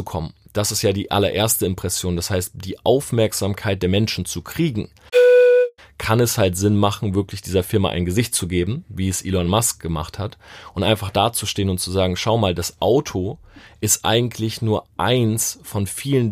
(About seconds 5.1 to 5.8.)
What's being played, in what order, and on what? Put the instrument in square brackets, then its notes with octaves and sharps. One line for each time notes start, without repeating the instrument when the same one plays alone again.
[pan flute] B4